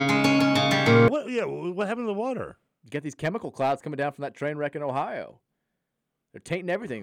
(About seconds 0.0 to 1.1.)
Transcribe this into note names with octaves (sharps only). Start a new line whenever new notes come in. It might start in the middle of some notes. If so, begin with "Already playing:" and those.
Already playing: C#3
G#3
C#4
C#4
C#3
G3
A#2